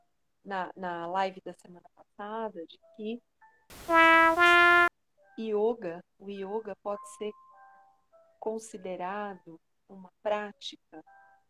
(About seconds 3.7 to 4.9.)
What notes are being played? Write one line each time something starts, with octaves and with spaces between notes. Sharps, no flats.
E4
F4